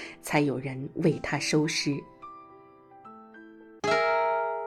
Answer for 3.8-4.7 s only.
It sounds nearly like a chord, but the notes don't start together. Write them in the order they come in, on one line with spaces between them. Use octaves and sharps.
G#4 E5 A#4